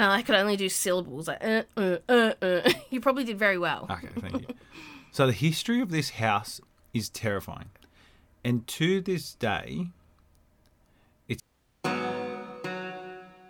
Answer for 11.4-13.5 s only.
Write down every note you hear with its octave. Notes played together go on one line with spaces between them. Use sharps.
G#2 F#3 B3
F#3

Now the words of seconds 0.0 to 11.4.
I could only do syllables like uh, uh, uh, uh. You probably did very well. Okay, thank you. so the history of this house is terrifying. And to this day, it